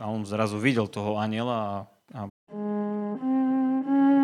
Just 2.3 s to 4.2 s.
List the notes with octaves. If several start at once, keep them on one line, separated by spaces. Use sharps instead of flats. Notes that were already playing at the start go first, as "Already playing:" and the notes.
G#3
C4
C#4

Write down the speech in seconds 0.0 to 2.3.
a on zrazu videl toho aniela a, a